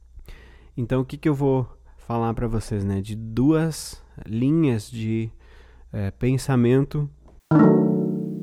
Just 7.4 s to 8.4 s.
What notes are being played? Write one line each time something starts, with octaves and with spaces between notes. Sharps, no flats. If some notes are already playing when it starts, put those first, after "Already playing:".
D#3 F#3 A3 D4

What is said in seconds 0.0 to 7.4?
Então, o que, que eu vou falar para vocês, né? De duas linhas de é, pensamento,